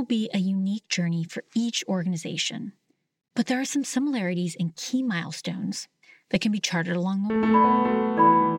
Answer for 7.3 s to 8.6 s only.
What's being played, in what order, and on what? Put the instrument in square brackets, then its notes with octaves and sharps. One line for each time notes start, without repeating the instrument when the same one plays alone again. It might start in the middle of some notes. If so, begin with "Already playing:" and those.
Already playing: [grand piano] A3
A3
[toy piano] A4 D5 B5
[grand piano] B3
[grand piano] A3 [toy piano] F#4
[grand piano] E3 [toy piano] A4 D5 B5
[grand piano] E3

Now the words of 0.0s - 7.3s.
be a unique journey for each organization. But there are some similarities and key milestones that can be charted along the